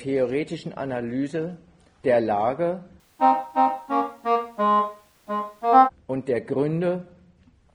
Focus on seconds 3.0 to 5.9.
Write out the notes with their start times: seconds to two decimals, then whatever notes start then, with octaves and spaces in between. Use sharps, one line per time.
3.20 C4 D#4
3.55 C4 D#4
3.89 A#3 C#4
4.25 A#3
4.58 G#3
5.29 G#3
5.63 A#3
5.72 C4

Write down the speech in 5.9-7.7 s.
und der Gründe,